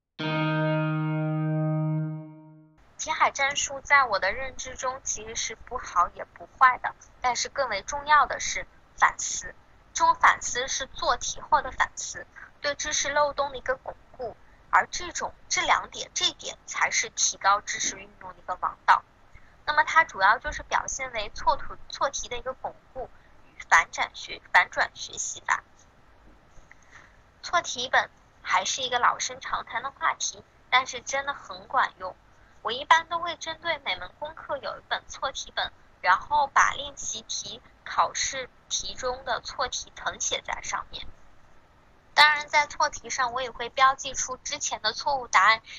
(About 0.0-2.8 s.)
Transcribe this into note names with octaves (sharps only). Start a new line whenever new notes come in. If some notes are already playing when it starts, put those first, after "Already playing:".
D#3 D#4